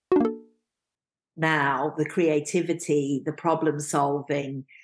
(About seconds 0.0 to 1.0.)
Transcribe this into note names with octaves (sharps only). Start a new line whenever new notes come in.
A#3 D4 F#4 A4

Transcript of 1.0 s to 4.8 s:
now the creativity, the problem solving,